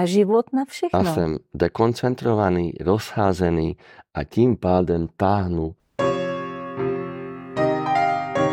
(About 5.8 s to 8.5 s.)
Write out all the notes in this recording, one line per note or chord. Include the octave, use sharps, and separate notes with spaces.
C3 F3 C#5
C3 F3
C3 D#3 D#5
G5
F5
C3 D#3 C#5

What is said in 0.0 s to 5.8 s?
život, na všechno. A jsem dekoncentrovaný, rozházený a tím pádem táhnu